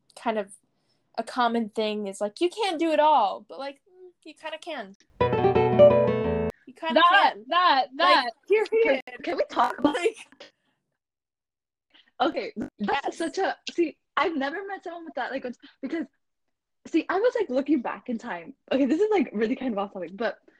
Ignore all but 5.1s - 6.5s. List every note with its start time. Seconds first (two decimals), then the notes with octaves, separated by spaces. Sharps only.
5.20 B2 B4
5.33 A4
5.38 B2
5.44 G4
5.55 B2 A4
5.72 A3
5.79 D5
5.90 B2 B4
6.07 A3
6.24 E2